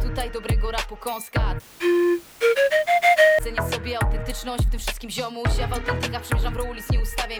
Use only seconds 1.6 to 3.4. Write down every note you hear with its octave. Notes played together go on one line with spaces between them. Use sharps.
F4
A#4
C#5
D#5
F5
F5
D#5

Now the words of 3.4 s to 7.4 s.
Cenię sobie autentyczność w tym wszystkim ziomuś Ja w autentykach przemierzam w ulic, nie ustawiaj